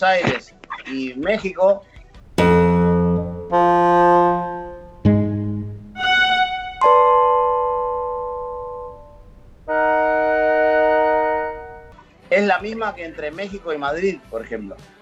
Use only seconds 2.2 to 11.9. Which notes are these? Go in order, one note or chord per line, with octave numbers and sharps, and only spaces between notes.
F2
F3
G#2 G#3
F#5
B4 D5 A5 C6
D#4 A#4 F#5